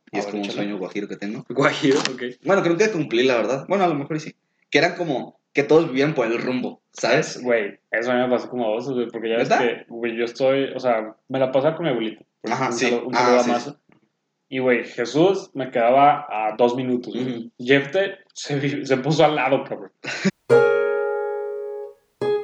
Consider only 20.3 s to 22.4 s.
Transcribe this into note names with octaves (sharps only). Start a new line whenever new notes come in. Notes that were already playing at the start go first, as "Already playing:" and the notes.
G#4 A#4 C#5 E5 G#5
G#4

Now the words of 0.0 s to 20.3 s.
Y A es ver, como un sueño guajiro que tengo. Guajiro, ok. Bueno, que nunca cumplí, la verdad. Bueno, a lo mejor sí. Que eran como que todos vivían por el rumbo, ¿sabes? Güey, eso a mí me pasó como a vos, güey, porque ya ves que, güey, yo estoy, o sea, me la pasaba con mi abuelito. Ajá, un sí. saludo- Un Ah, a sí. Y, güey, Jesús me quedaba a dos minutos. Ujú. Jefte se, se puso al lado, cabrón.